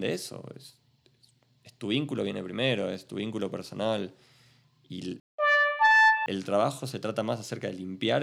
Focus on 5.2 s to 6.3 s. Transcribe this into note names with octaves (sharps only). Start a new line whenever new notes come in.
D5
A5